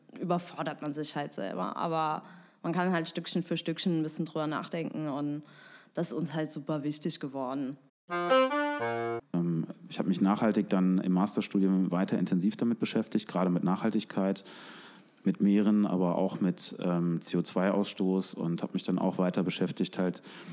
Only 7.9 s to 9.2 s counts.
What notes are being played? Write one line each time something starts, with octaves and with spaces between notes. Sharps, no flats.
F3
C4
D4
A#2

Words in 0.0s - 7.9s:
überfordert man sich halt selber. Aber man kann halt Stückchen für Stückchen ein bisschen drüber nachdenken und das ist uns halt super wichtig geworden.